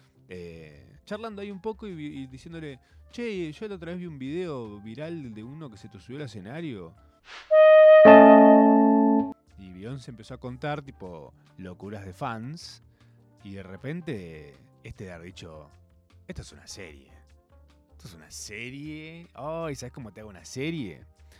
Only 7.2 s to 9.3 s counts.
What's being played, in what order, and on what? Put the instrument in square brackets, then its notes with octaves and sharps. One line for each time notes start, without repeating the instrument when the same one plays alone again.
[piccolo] D#5
[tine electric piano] A3 C#4 A5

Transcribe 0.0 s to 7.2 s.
Eh, charlando ahí un poco y, y diciéndole, che, yo la otra vez vi un video viral de uno que se te subió al escenario